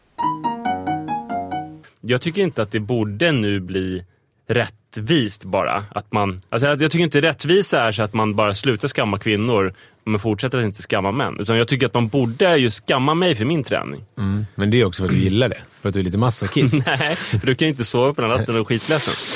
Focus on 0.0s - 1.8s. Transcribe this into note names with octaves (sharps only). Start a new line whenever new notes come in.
A#5
D#3 B5
A#3 A#5
F#2 F#5
D#3 F#5
A#3 G#5
F#2 F5
D#3 F#5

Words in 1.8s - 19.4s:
jag tycker inte att det borde nu bli rättvist bara. Att man, alltså jag jag tycker inte rättvisa är så att man bara slutar skamma kvinnor men fortsätter att inte skamma män. Utan jag tycker att man borde ju skamma mig för min träning. Mm. Men det är också för att du gillar det. För att du är lite masochist. Nej, för du kan ju inte sova på den natten och är skitledsen.